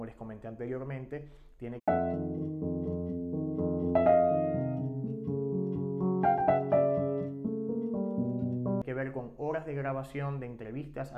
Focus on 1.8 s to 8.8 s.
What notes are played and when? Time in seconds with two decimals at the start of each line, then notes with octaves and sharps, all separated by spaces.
1.88 F2 E5 F#5
2.13 D#3
2.37 D#3
2.61 F2
2.86 F2
3.09 F2
3.33 D#3
3.58 F2
3.82 F2
3.95 E5
4.05 F2 D#5 F5
4.30 D#3
4.54 C3
4.78 C#3
5.03 A3
5.27 C#3
5.52 F#3
5.75 C#3
6.00 F#3
6.23 F#3 F5 G5
6.38 G5
6.48 C#3 E5 F#5
6.72 C#3 D5 E5
6.97 C#3
7.21 C#3
7.44 A3
7.69 A#3
7.94 G3
8.18 B2
8.42 B2
8.66 G3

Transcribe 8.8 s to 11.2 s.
que ver con horas de grabación de entrevistas a